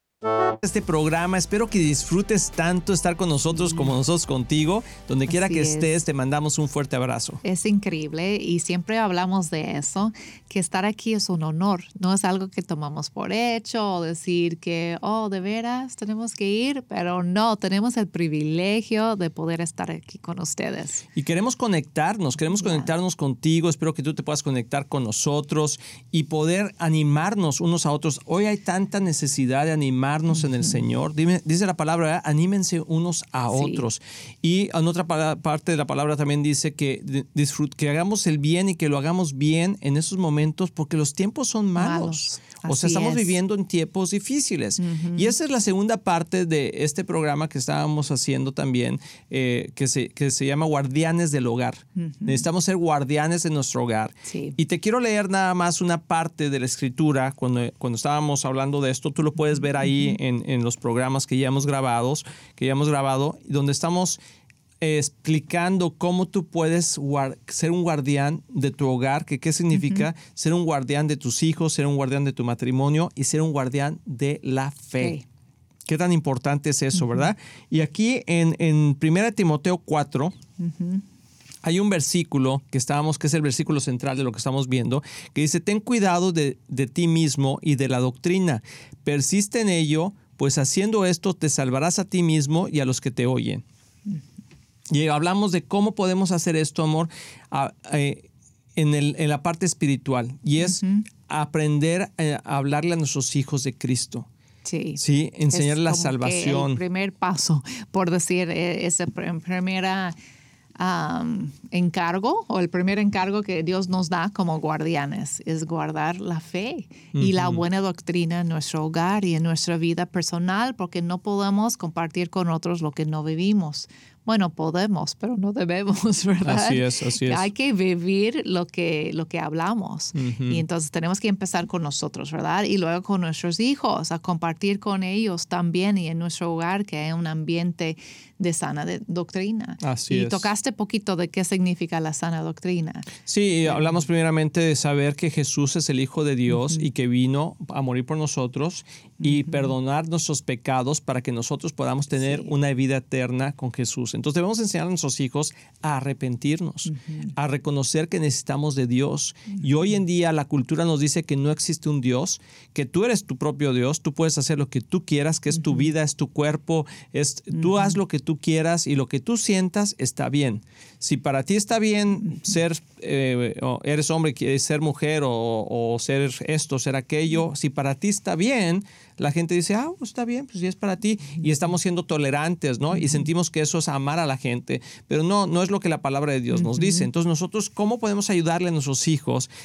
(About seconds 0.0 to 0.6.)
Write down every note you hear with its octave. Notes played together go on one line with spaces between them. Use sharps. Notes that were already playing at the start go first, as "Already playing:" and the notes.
A2 A3 A4
F#4